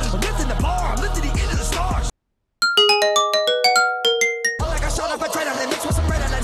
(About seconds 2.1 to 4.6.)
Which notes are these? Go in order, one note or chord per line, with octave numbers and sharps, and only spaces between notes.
F6
G#4
G#5
D#5
D6
D#5
B4
F#5
F6
A#4
C7
A#6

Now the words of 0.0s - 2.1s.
I'm lifting the bar, I'm lifting the end of the stars.